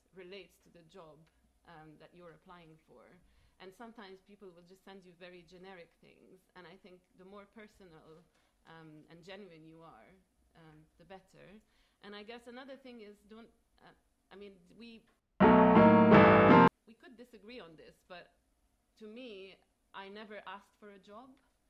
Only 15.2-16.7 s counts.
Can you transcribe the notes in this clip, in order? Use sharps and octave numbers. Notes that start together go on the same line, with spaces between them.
B1 B2 F#3 A3
A2 F#3 A#3 D#4
A1 G2 E3 A3
C3 F3 A#3